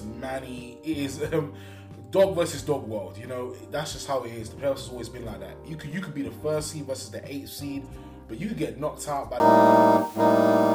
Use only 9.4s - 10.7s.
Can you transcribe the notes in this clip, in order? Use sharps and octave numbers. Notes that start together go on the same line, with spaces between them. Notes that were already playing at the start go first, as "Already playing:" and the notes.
Already playing: A2 G3 A#3 D#4
A2 G3 A#3 D#4